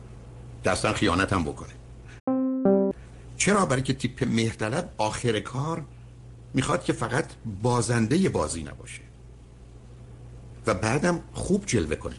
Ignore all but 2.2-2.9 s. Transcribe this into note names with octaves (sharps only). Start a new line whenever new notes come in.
C4
G3